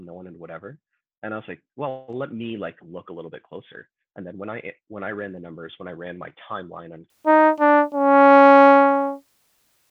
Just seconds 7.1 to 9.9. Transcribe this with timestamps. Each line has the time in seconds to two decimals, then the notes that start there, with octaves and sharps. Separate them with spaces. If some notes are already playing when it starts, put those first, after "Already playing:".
7.26 D#4
7.60 D4
7.95 C#4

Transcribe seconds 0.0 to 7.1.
No one had whatever. And I was like, well, let me like look a little bit closer. And then when I when I ran the numbers, when I ran my timeline on